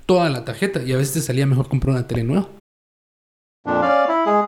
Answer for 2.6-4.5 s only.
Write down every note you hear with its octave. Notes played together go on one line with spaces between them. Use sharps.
F2 A#2 F3 D4
C#4 D5 F5
E4
G#3 G#4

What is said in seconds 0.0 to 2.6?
toda la tarjeta. Y a veces te salía mejor comprar una tele nueva.